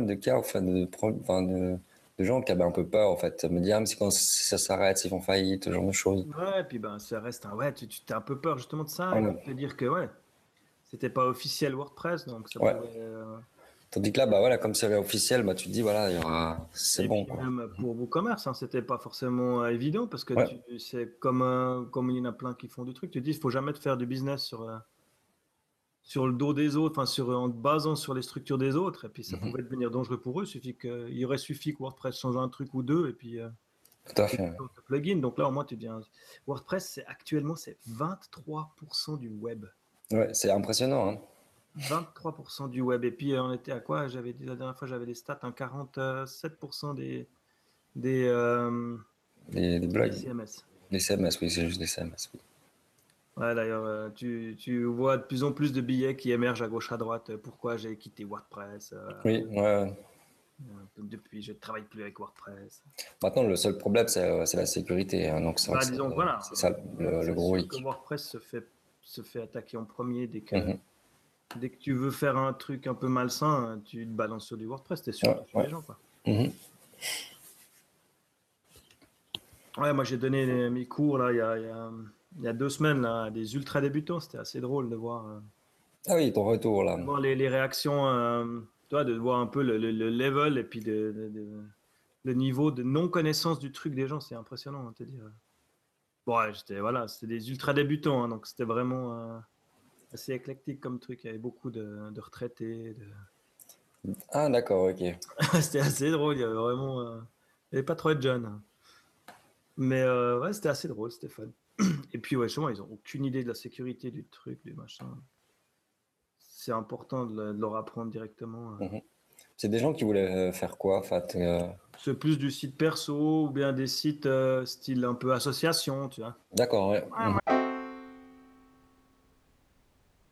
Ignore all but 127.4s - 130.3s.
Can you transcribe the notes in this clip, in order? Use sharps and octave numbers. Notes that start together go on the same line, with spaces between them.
C4 F#4 A4 D#5 E5 G5